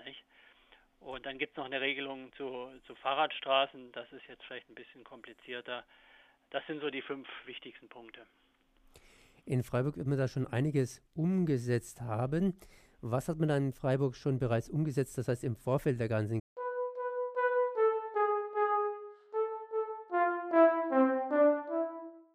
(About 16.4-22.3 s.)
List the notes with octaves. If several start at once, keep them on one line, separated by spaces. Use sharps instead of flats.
B4
B4
B4
A4
G#4
G#4
A4
A4
F4
E4
C4
D4
E4